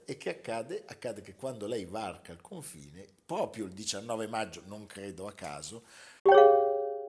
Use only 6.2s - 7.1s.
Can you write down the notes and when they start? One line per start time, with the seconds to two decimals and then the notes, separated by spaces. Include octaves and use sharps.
6.26 G4
6.29 G5
6.32 C#5
6.35 G#4
6.38 F5